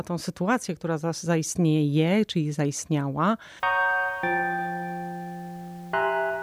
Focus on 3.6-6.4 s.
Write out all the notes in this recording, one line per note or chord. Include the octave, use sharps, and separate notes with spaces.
C#5 F#5 A#5 C#6 D#6 G6
F3 G5 A6
G4 E5 G#5 A#5 C6 F#6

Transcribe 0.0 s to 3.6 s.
tą sytuację, która zaistnieje, czyli zaistniała,